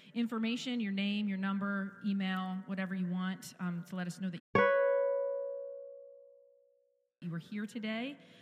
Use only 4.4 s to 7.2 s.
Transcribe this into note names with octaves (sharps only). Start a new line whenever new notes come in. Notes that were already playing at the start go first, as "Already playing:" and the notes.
B4 C#5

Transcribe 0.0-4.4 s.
information, your name, your number, email, whatever you want um, to let us know that